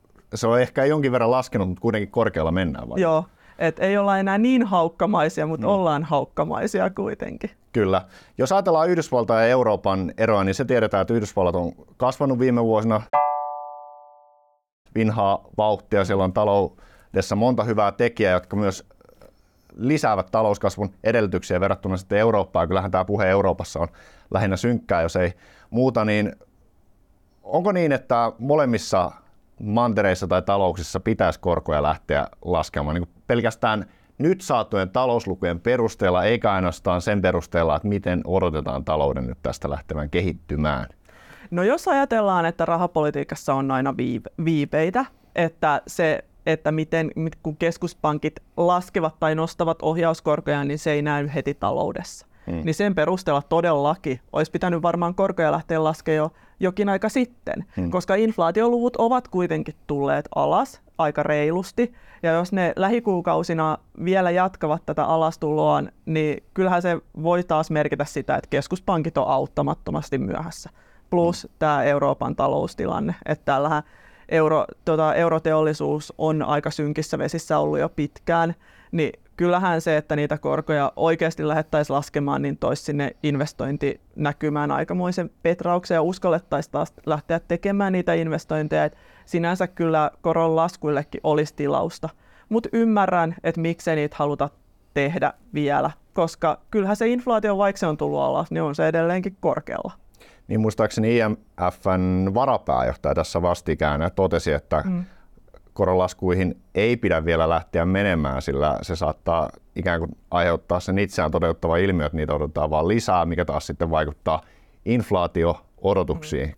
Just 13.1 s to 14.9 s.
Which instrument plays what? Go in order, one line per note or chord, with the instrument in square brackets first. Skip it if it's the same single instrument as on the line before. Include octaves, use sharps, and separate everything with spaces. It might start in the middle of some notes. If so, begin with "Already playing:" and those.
[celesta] D5 F#5 A5 B5 D6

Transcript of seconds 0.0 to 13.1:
Se on ehkä jonkin verran laskenut, mutta kuitenkin korkealla mennään. Vai? Joo, et ei olla enää niin haukkamaisia, mutta mm. ollaan haukkamaisia kuitenkin. Kyllä. Jos ajatellaan Yhdysvaltaa ja Euroopan eroa, niin se tiedetään, että Yhdysvallat on kasvanut viime vuosina